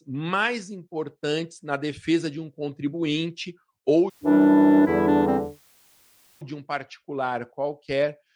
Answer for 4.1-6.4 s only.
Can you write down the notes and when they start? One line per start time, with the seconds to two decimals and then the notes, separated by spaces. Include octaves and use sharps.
4.23 F#2 E3 G3 D4
4.86 E2 D3 G3 E4
5.07 D4
5.28 C4